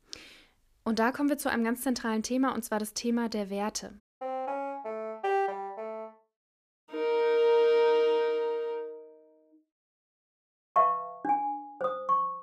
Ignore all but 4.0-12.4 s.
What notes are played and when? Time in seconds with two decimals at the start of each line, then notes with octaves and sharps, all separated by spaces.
4.22 C4
4.47 C#4
4.85 A3
5.24 G4
5.48 G3
5.77 A3
6.91 D#4 A#4
10.76 B4 E5 F5 A5 C#6
11.25 D4 G#5
11.81 C5 D#6
12.09 C#6